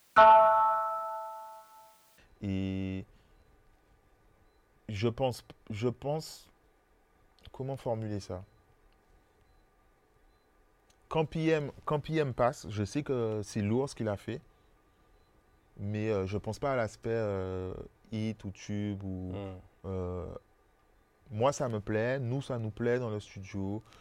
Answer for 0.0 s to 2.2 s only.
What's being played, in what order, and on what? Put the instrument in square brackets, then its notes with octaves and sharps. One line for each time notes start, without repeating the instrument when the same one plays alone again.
[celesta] E5 A5 C#6 E6 F#6